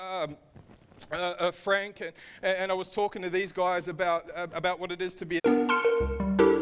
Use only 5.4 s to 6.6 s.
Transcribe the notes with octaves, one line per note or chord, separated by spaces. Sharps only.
B3 D4 A#4
A5 C6 F6 C#7
A#4
C#2
G3
D4 E4 G4 A4 A#4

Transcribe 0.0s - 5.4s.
Um, uh, uh, Frank, and, and, I was talking to these guys about, uh, about what it is to be